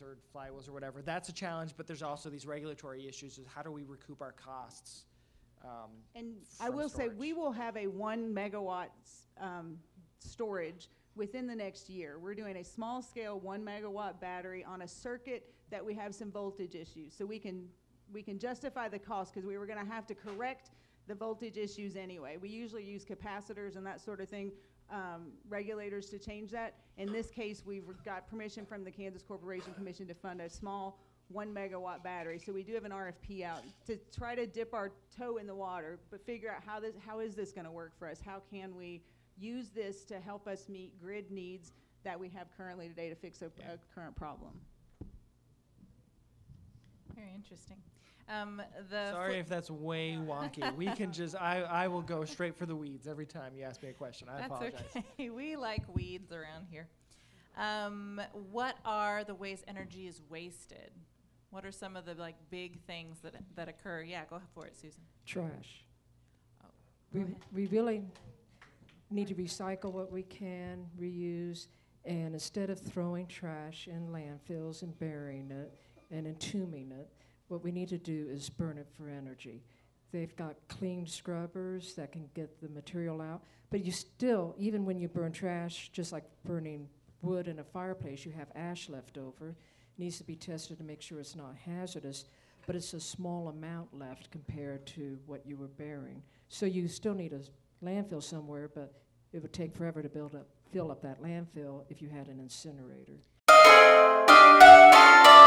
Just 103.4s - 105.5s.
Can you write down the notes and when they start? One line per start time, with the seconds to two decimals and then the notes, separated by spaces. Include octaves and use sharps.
103.48 D#5 F5
103.64 A3 C4 E4 G#4
104.28 D4 G4 D#5 F5
104.60 E5 F#5
104.92 C#4 F4 A4 D#5 F5
105.24 D5 E5